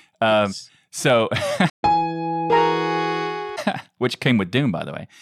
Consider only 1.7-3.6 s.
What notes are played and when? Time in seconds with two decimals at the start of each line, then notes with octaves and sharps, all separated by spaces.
1.84 E3 G#5
2.50 F#4 G#4 A#4 A#5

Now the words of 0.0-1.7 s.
Um, so,